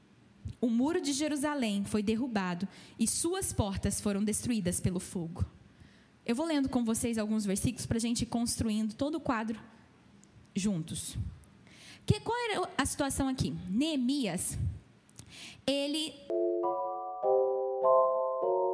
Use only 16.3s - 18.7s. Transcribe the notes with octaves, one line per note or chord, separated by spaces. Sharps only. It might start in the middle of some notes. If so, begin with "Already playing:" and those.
Already playing: F4 A4 C#5 E5
C#5 F#5 B5 D6
G4 C5 D#5 G5
C5 E5 A5 C6
F#4 A#4 C#5 F5 A#5